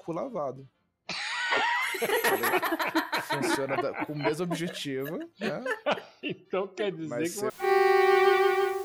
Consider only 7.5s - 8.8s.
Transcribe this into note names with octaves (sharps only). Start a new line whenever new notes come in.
F#4 G4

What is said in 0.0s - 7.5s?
cu lavado. Funciona da- com o mesmo objetivo, né? Então quer dizer Mas que você